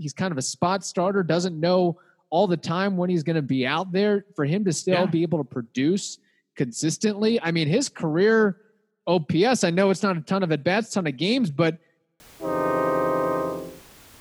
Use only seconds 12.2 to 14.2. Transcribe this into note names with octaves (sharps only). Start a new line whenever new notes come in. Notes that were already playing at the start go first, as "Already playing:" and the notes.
F2 C#3 E3 D#4 G4 C5